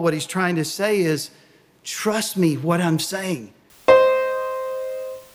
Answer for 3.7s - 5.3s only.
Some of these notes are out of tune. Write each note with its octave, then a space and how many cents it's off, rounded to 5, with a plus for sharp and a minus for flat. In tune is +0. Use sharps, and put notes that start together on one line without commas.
C5 -5 D#5 +0